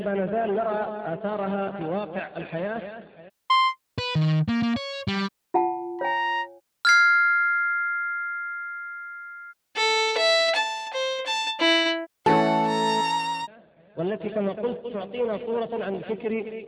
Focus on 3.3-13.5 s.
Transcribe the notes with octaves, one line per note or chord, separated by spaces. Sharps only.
C6
B4
D#3
A#3
A#3
C#5
G3
F4 F#5 A5
C#5 G#5 A#5
F6 G#6 C7
A4
E5
A5
C5
A5
E4
E3 A3 C#4 A4 F#5
A#5